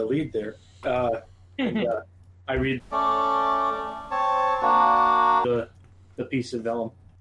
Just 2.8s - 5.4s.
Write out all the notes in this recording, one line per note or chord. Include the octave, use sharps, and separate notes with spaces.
A3 C#4 D5
C4 C#5 A5
A#3 D4 F#4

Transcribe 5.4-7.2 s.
the the piece of vellum.